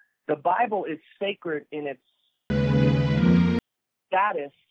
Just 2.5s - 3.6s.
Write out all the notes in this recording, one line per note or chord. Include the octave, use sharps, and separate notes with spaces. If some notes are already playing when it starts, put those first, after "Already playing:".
Already playing: D#2 C#3 G#3 B4
F2 F3 A#3 A#4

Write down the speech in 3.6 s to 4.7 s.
status